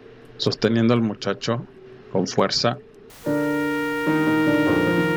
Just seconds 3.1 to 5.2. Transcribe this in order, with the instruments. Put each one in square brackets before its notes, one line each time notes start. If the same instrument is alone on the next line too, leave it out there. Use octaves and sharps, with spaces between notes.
[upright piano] D3 D4 [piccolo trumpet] A#4
[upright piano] D#3 D#4
D#3 D#4
D3 D4
F2 F3
F3
D#3